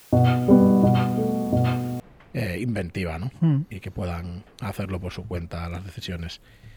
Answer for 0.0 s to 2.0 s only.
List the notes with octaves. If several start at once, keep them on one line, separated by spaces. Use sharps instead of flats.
B2
G3 B3
B2
A3
B2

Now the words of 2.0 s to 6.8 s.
eh, inventiva, ¿no? Y que puedan hacerlo por su cuenta las decisiones.